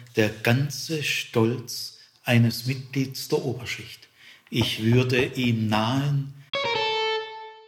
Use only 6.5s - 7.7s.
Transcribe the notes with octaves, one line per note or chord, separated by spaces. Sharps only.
C#5
A#4
A4